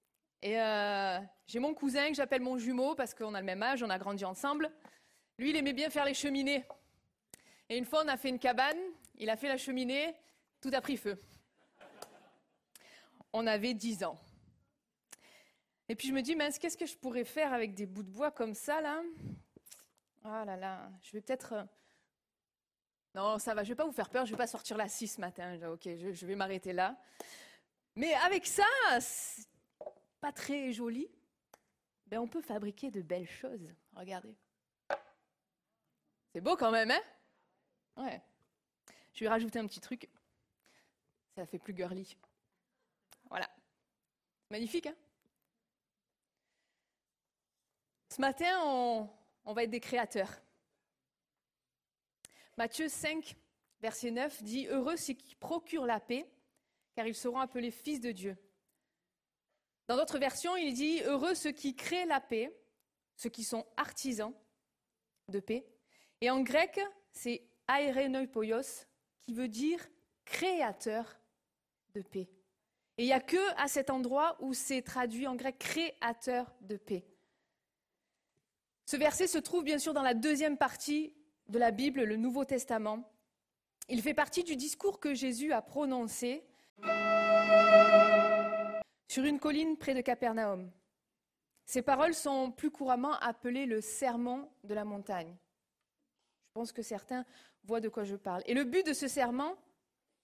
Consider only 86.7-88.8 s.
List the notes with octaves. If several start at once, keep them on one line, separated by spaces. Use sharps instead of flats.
G#3 E5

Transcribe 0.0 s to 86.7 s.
Et euh, j'ai mon cousin que j'appelle mon jumeau parce qu'on a le même âge, on a grandi ensemble. Lui, il aimait bien faire les cheminées. Et une fois, on a fait une cabane, il a fait la cheminée, tout a pris feu. On avait 10 ans. Et puis je me dis, mince, qu'est-ce que je pourrais faire avec des bouts de bois comme ça, là? Ah là là, je vais peut-être... Non, ça va, je vais pas vous faire peur, je vais pas sortir la scie ce matin. Ok, je, vais m'arrêter là. Mais avec ça, pas très joli. Ben, on peut fabriquer de belles choses. Regardez. C'est beau quand même, hein? Ouais. Je vais rajouter un petit truc. Ça fait plus girly. Voilà. Magnifique, hein? Ce matin, on va être des créateurs. Matthieu 5, verset 9 dit Heureux ceux qui procurent la paix, car ils seront appelés fils de Dieu. Dans d'autres versions, il dit Heureux ceux qui créent la paix, ceux qui sont artisans de paix. Et en grec, c'est aérenopoios, qui veut dire créateur de paix. Et il n'y a que à cet endroit où c'est traduit en grec créateur de paix. Ce verset se trouve bien sûr dans la deuxième partie de la Bible, le Nouveau Testament. Il fait partie du discours que Jésus a prononcé